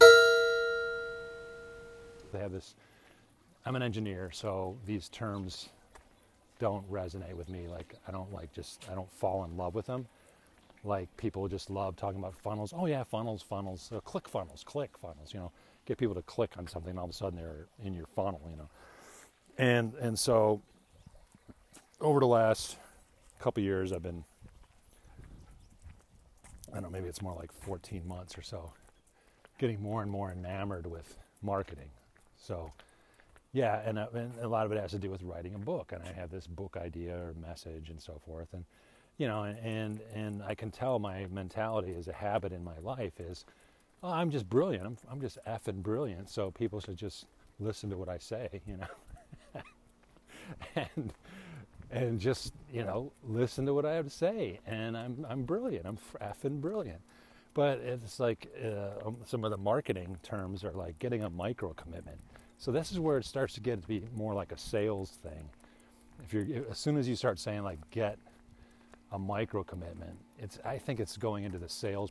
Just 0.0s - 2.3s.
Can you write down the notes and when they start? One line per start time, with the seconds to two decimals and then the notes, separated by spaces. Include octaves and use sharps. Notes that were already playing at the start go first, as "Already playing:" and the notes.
0.01 A#4 E5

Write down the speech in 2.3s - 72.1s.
they have this. I'm an engineer, so these terms don't resonate with me. Like I don't like just I don't fall in love with them. Like people just love talking about funnels. Oh yeah, funnels, funnels, so click funnels, click funnels. You know, get people to click on something, and all of a sudden they're in your funnel. You know, and and so over the last couple years, I've been I don't know, maybe it's more like 14 months or so, getting more and more enamored with marketing. So, yeah, and, uh, and, a lot of it has to do with writing a book, and I have this book idea or message and so forth, and you know, and and I can tell my mentality is a habit in my life is, oh, I'm just brilliant. I'm I'm just effing brilliant. So people should just listen to what I say, you know, and and just you know listen to what I have to say. And I'm I'm brilliant. I'm effing brilliant. But it's like uh, um, some of the marketing terms are like getting a micro commitment. So this is where it starts to get to be more like a sales thing. If you're as soon as you start saying like get a micro commitment, it's I think it's going into the sales